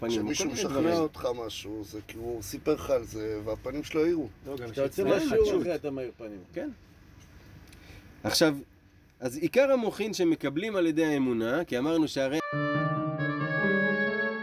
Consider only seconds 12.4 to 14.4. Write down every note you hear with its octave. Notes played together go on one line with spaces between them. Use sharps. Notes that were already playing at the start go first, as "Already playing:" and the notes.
Already playing: D5
D3
D#3
D#3
D3 C#5
D5
D#3 C#5
G#3
G3
G#3
A3